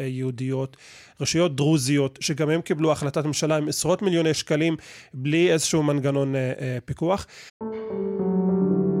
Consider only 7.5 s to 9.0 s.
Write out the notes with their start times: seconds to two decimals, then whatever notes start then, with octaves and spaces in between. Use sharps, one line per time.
7.61 A3
7.90 G3
8.19 F#3
8.49 G3
8.61 D3
8.70 E3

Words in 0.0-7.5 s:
יהודיות, רשויות דרוזיות, שגם הם קיבלו החלטת ממשלה עם עשרות מיליוני שקלים בלי איזשהו מנגנון פיקוח?